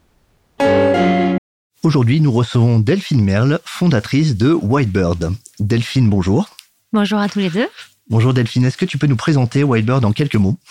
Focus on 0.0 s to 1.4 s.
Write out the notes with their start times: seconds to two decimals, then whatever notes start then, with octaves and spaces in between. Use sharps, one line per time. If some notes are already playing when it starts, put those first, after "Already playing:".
0.60 G2 C#4 A4
0.94 F#3 C#4 F4 F5